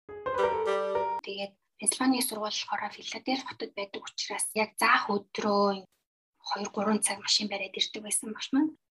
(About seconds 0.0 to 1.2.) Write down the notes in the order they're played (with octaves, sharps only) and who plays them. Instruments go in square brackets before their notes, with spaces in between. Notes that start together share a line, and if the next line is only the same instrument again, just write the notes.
[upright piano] G#4
C5
B4
[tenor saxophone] G3
[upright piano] A#4
A4
[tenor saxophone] G3
[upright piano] A#4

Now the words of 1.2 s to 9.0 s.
Тэгээд Пенсилваник сургууль болохоор Филадельфи хотод байдаг учраас яг заах өдрөө 2 3 цаг машин бариад ирдэг байсан багш маань